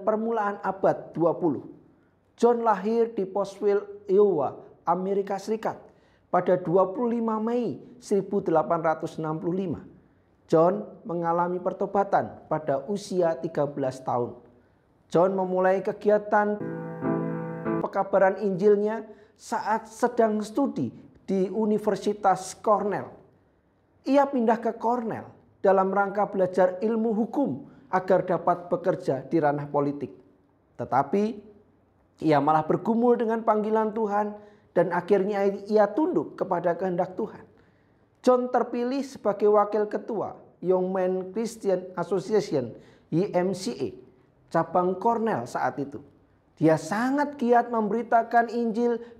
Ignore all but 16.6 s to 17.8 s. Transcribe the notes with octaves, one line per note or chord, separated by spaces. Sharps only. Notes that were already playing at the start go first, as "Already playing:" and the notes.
Already playing: C3 E3 A3
C3 E3 A3
E3 A3